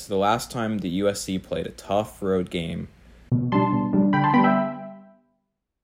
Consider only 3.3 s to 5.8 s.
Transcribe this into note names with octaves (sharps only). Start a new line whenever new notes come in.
B2
G3 D4 A5 C6
B2
G3 D4
D3 G5 B5
A5 C6
G3 B3 G5 B5
E5 G5